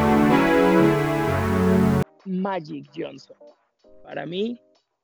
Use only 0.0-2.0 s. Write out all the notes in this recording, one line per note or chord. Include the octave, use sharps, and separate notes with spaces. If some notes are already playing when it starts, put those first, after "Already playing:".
Already playing: E2 D3 A3 D4 F#4
F#3 C#4 E4 G#4 B4
D3 A3 E4 G#4
F#2 C#3 F#3 A3